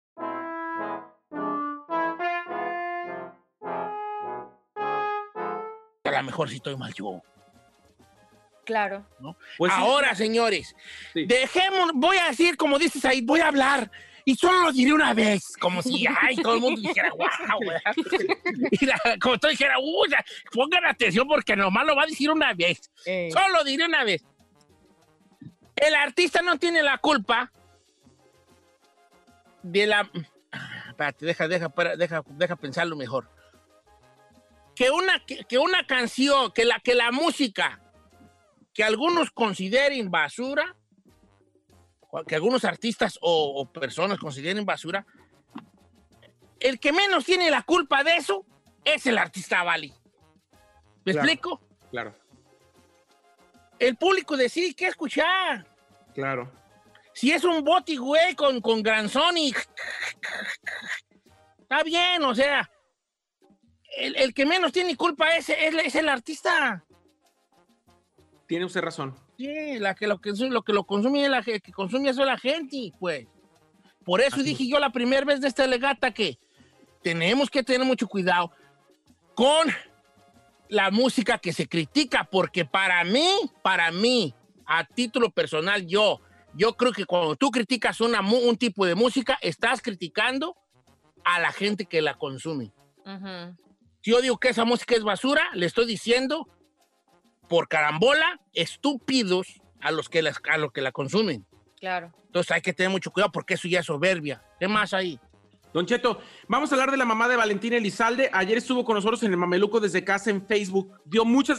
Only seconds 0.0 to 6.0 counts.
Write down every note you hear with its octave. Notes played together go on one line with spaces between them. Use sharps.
B2 A3 C4 E4
A2 E3 G#3 B3
F2 C3 F3 G#3 D4
F2 E3 A3 E4
F4
G#2 E3 B3 F4
C2 C3 F3
F2 C3 F3 B3 G#4
C2 B2 B3
D2 D3 A3 C4 G#4
G#2 F3 G#3 B3 A4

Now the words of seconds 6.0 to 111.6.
a lo mejor sí estoy mal yo. Claro. Pues sí. Ahora, señores, Sí. dejemos, voy a decir, como dices ahí, voy a hablar Y solo lo diré una vez, como si, ay, todo el mundo dijera, wow, como tú dijera, uy, pongan atención porque nomás lo va a decir una vez. Ey. Solo lo diré una vez. El artista no tiene la culpa de la... Espérate, deja, deja, deja, deja pensarlo mejor. Que una, que, que una canción, que la, que la música, que algunos consideren basura, que algunos artistas o, o personas consideren basura, el que menos tiene la culpa de eso es el artista Bali. ¿Me Claro. explico? Claro, El público decide qué escuchar. claro. Si es un boti, güey, con, con Gran Sonic. Está bien, o sea. El, el que menos tiene culpa es, es, es el artista. Tiene usted razón. Sí, la que lo que, lo que lo consume es la que consume eso es la gente, pues. Por eso dije yo la primera vez de esta legata que tenemos que tener mucho cuidado con la música que se critica, porque para mí, para mí, a título personal, yo, yo creo que cuando tú criticas una, un tipo de música, estás criticando a la gente que la consume. Ujú. Si yo digo que esa música es basura, le estoy diciendo por carambola estúpidos a los que la, a los que la consumen. Claro. Entonces hay que tener mucho cuidado porque eso ya es soberbia. ¿Qué más hay? Don Cheto, vamos a hablar de la mamá de Valentín Elizalde. Ayer estuvo con nosotros en el Mameluco desde casa en Facebook. Dio muchas